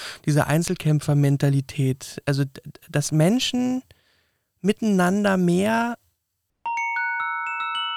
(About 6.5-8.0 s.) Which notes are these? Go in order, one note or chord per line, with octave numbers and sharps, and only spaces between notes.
A#5
C#7
F#6
E6
E7
E6
F#7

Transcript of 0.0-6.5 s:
diese Einzelkämpfermentalität. Also, dass Menschen miteinander mehr